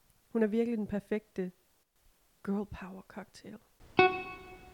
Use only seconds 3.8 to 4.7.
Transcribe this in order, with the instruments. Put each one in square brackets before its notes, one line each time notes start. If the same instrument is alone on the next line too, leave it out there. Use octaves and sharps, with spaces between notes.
[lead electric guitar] F#4